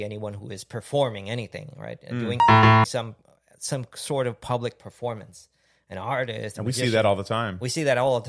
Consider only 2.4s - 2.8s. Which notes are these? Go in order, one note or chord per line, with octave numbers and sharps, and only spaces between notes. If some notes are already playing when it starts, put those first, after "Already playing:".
Already playing: A#5
A2
A2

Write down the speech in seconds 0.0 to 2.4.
anyone who is performing anything, right, Mm. doing